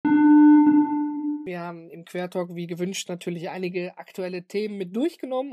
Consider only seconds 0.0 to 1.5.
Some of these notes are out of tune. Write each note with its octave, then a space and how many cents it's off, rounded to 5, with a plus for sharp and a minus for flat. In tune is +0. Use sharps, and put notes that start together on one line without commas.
D4 +30
D4 +15